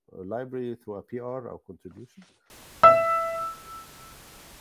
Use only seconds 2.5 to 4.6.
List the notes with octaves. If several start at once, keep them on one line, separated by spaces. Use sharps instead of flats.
E5 E6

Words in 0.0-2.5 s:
library through PR أو contribution